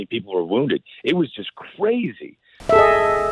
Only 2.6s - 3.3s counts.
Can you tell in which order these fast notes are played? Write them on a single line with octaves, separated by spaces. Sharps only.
E5 A4 G#4 D#5